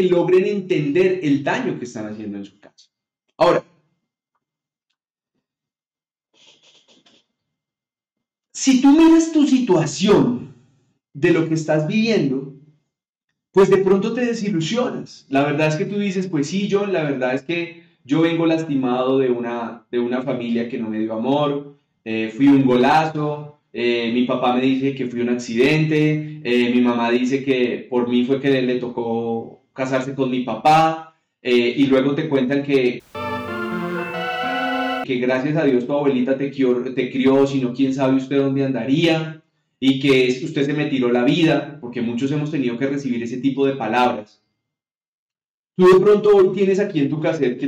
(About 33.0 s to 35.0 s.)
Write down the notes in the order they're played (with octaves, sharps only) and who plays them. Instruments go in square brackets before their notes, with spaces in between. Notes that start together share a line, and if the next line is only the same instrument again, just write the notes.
[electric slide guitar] G2 B2 [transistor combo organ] A4 D5
[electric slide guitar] A3 [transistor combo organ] F4
[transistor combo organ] F3
[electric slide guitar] B4 A5
[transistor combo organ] E5 F#5
[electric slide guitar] C4 C#4 B4